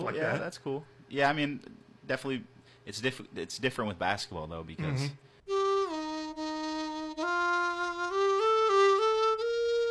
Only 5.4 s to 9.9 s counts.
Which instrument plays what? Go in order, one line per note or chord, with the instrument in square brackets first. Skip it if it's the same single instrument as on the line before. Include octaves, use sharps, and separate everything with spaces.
[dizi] G4
D#4
D#4
D#4
F4
G4
A4
G4
A4
A4
A#4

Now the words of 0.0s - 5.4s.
stuff like yeah, that. that's cool. Yeah, I mean, definitely, it's diff- It's different with basketball though because, Mm-hmm.